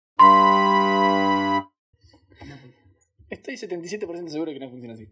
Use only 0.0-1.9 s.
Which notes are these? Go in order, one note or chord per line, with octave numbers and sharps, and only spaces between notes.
G2 B5 C6